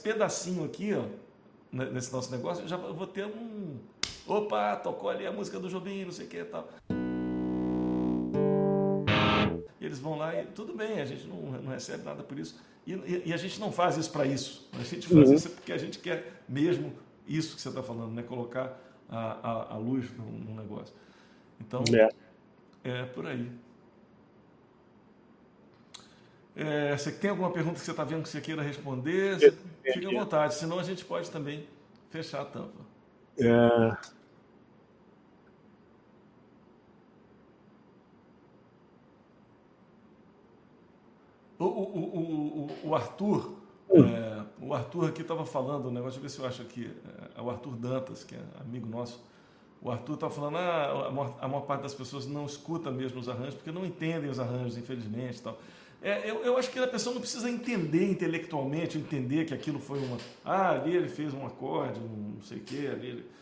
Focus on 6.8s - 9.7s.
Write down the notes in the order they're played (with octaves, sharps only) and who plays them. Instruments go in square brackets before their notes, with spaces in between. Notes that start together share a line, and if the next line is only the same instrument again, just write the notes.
[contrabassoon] B1 [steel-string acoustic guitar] B3
[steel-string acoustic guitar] D3 [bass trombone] G3
[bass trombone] E2 [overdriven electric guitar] G#2 C3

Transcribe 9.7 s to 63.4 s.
E eles vão lá e tudo bem, a gente não, não recebe nada por isso. E, e, e a gente não faz isso para isso. A gente faz uhum. isso porque a gente quer mesmo isso que você está falando, né? Colocar a, a, a luz no, no, negócio. Então, é, é por aí. É, você tem alguma pergunta que você está vendo que você queira responder? Você, fique à vontade, senão a gente pode também fechar a tampa. É... O, o, o, o, Arthur, hum. é, o Arthur aqui estava falando um negócio, deixa eu ver se eu acho aqui. É, o Arthur Dantas, que é amigo nosso. O Arthur estava falando, ah, a, maior, a maior parte das pessoas não escuta mesmo os arranjos, porque não entendem os arranjos, infelizmente. Tal. É, eu, eu, acho que a pessoa não precisa entender intelectualmente, entender que aquilo foi uma. Ah, ali ele fez um acorde, um não sei o quê, ali ele